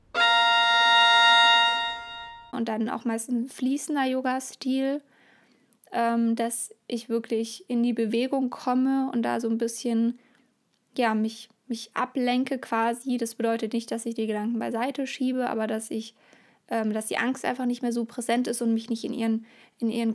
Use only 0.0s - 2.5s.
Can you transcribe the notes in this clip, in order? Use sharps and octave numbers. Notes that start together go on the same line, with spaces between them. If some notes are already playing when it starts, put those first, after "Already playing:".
F5 A#5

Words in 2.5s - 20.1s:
und dann auch meistens fließender Yoga-Stil, ähm, dass ich wirklich in die Bewegung komme und da so ein bisschen, ja, mich, mich ablenke quasi. Das bedeutet nicht, dass ich die Gedanken beiseite schiebe, aber dass ich, ähm, dass die Angst einfach nicht mehr so präsent ist und mich nicht in ihren, in ihren